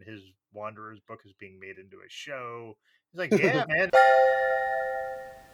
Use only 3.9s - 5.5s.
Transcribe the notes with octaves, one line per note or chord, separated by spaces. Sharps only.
C5 E5 G5 F6 A6 A#6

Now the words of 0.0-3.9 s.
his Wanderers book is being made into a show. He's like, "Yeah, man,